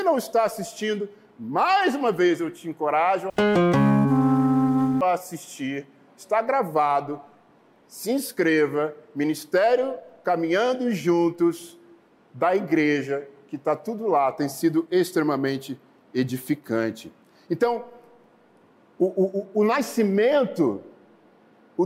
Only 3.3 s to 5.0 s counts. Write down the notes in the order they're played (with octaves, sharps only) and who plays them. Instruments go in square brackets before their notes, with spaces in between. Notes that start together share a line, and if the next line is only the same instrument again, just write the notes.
[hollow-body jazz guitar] G#3
F3
[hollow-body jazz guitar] C#3 [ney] G#3
[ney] C4